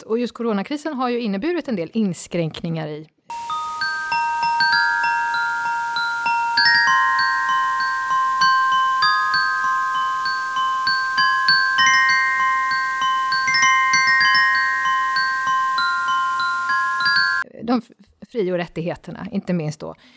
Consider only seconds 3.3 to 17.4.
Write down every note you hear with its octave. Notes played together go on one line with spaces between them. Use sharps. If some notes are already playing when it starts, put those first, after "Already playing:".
Already playing: A#5
D#6
G6
A#5
A#5
G6
F6 G#6
A#5
F6
A#5
F6
A#5
G6 G#6
A#6
G#6
C6
G6
C6
G6
C6
C6 G6
C6
D#6 G#6
G6
C6
C6
G6
C6
G6
C6 G#6
G6
C6 A#6
C7
A#6
G6 C7
C6
G6
C6
G6
C7
A#6
C6 C7
G6 C7
A#6
C6 G#6
A#6
G6
C6
G6
C6
F6
C6
F6
C6 G#6
F6
G#6
G6